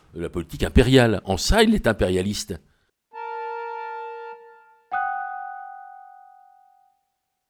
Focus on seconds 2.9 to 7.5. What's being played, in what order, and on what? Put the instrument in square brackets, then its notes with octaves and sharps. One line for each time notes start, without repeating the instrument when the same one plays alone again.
[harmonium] A#4 A5
[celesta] F#5 G5 D#6 F#6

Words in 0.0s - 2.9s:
la politique impériale. En ça, il est impérialiste.